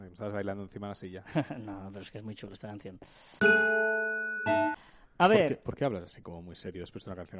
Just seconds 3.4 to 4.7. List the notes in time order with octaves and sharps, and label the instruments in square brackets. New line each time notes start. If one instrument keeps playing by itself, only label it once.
[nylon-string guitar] A3 G#4 [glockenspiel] F#6 D#7
[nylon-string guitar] D#4 E5 A5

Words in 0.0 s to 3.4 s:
Estabas bailando encima de la silla. no, pero es que es muy chula esta canción.